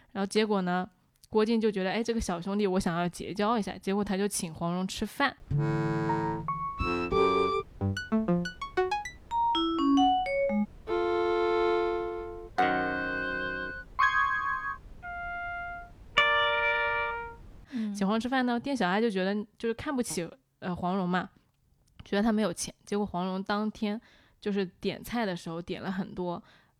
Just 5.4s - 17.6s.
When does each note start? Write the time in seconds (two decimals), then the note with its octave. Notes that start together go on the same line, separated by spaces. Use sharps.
5.51 A2 D3 E3
6.09 A#5
6.48 C#6
6.80 F2 D#4 E6
7.12 F#2 F#3 G4 A4 D6
7.81 G2
7.97 F#6
8.12 A3
8.28 F3
8.45 F#6
8.61 C#6
8.77 F#4
8.91 G#5
9.05 B6
9.31 A#5
9.55 E4
9.79 C#4
9.97 F#5
10.26 C#5
10.49 G#3
10.88 F4 A4
12.58 F#2 D#3 C5 F#5 F#6
13.99 C6 C#6 D#6 G6 G#6
15.04 F5
16.18 A#4 D5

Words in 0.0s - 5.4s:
然后结果呢，郭靖就觉得，哎，这个小兄弟我想要结交一下，结果他就请黄蓉吃饭。